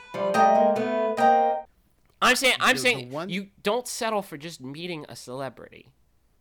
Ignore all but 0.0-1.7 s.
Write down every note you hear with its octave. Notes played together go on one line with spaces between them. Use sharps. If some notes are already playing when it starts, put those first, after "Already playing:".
Already playing: B4
F3 G3
G3 A3 D#5 G5 A#5
G#3 A#3
A3 B3 B4
A#3 C4 D#5 G5 A#5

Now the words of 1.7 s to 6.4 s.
I'm saying I'm saying one- you don't settle for just meeting a celebrity.